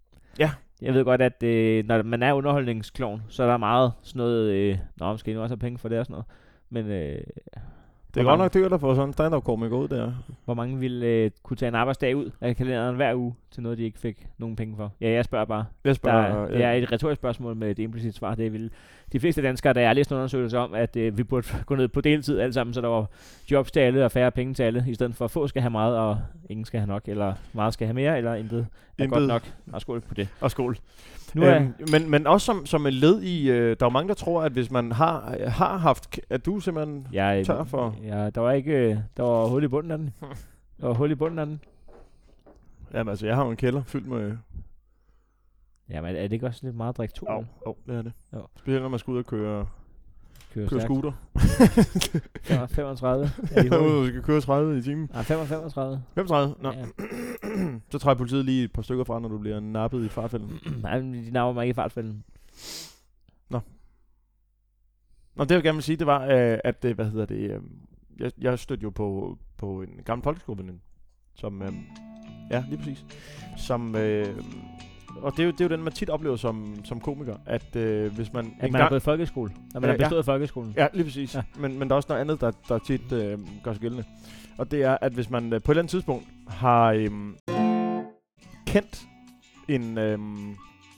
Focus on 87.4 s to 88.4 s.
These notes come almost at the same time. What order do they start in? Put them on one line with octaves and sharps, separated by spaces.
F3 D3 A3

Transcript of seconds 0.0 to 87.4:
Ja. Jeg ved godt, at øh, når man er underholdningsklovn, så er der meget sådan noget, øh, nå, I nu også have penge for det og sådan noget. Men øh, er Hvor godt nok dyrt at få sådan en stand-up komiker ud der. hvor mange vil øh, kunne tage en arbejdsdag ud af kalenderen hver uge til noget, de ikke fik nogen penge for? Ja, jeg spørger bare. Jeg Der, spørger, det er et retorisk spørgsmål med et implicit svar. Det vil de fleste danskere, der er læst en undersøgelse om, at øh, vi burde gå ned på deltid alle sammen, så der var jobs til alle og færre penge til alle, i stedet for at få skal have meget, og ingen skal have nok, eller meget skal have mere, eller intet er Intet. godt nok. Og skål på det. og skål. Nu er, Øhm, men, men også som, som et led i, øh, der er mange, der tror, at hvis man har, har haft, at du simpelthen, jeg, tør for- Ja, der var ikke, øh, der var hul i bunden af den. Der var hul i bunden af den. jamen altså, jeg har jo en kælder fyldt med, Jamen, er det ikke også lidt meget at drikke to? åh, Oh. oh, det er det. Jo. Specielt når man skal ud og køre, køre stærkt. scooter. 35 er de hul. du skal køre 30 i timen. Nej, 35. 35? Nå. Ja. Så træder politiet lige et par stykker fra, når du bliver nappet i fartfælden. Nej, men de navner mig ikke i fartfælden. Nå, det jeg gerne vil sige, det var, øh, at, øh, hvad hedder det, øh, jeg, jeg stødte jo på, på en gammel folkeskoleveninde, som, ja, lige præcis, som, øh, og det er, jo, det er jo den, man tit oplever som, som komiker, at øh, hvis man At man er gået i folkeskole. Når man Ja, har bestået folkeskolen. Ja, lige præcis. Ja. Ja. Men, men der er også noget andet, der, der tit øh, gør sig gældende. Og det er, at hvis man øh, på et eller andet tidspunkt har øh,